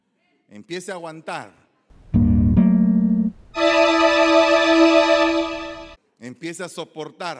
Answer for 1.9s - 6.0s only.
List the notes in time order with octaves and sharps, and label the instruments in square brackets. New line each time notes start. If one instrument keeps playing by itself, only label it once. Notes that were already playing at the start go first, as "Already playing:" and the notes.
[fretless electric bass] D1 G2 A#3
F#3 A3 A#3
[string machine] E4 D5 E5 A5 D#6